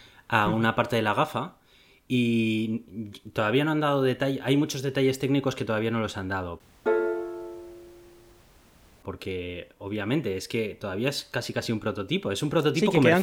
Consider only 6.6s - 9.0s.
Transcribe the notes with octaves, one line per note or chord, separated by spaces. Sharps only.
F4 A4 C#5 E5